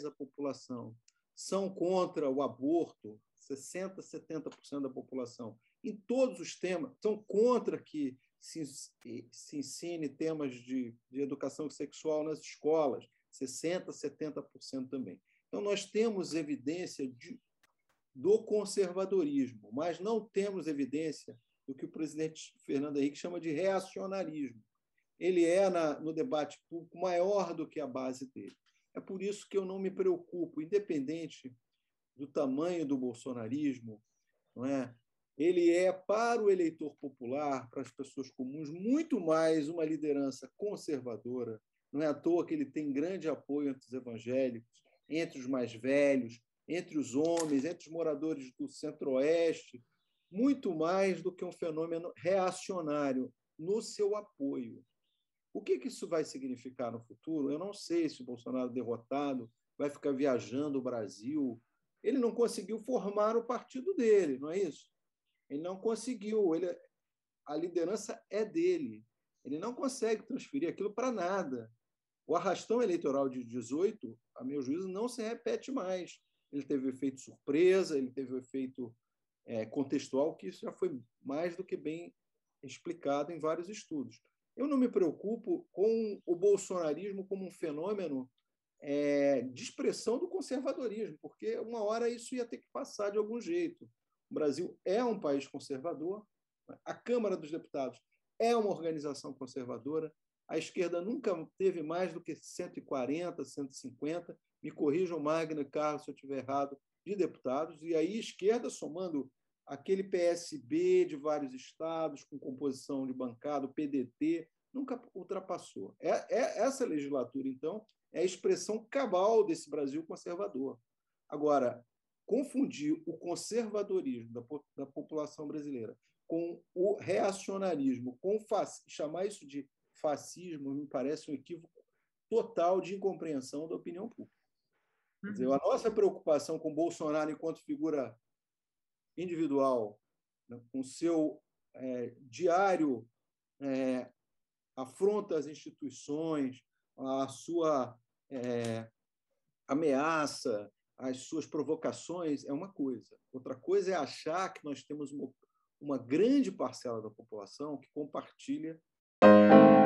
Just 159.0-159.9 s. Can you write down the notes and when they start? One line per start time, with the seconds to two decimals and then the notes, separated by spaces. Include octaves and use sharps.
159.22 G#2 C5 D#5
159.49 D#3 A3 C4